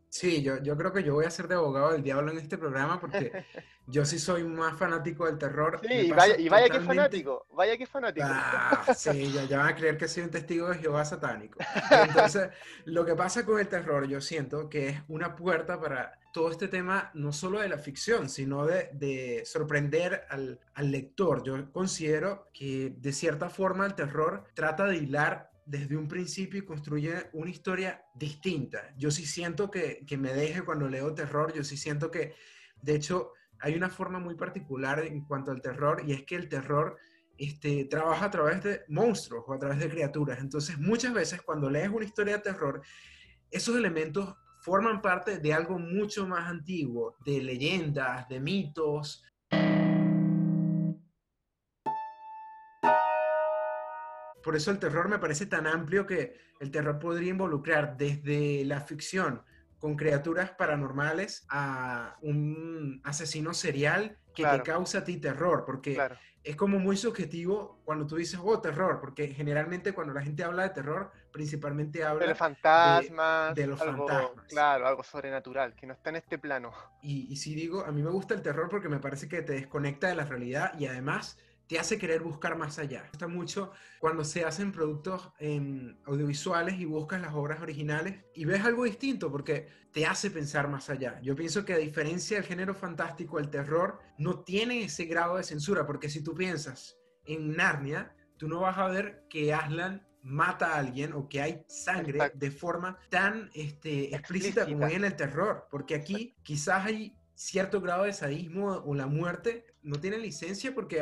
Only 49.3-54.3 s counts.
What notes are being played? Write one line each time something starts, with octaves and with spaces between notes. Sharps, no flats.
E3 G3 D#4 C#5 D#5 E5
A5
D#5 F#5 A5 A#5